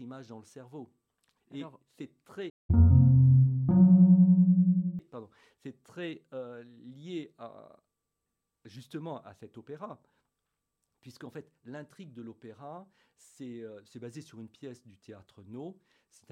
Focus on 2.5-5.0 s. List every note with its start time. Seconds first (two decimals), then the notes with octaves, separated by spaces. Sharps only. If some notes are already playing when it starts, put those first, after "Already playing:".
2.70 F2 A#3
2.91 C3
3.69 F3 F#3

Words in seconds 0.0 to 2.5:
image dans le cerveau. Et c'est très,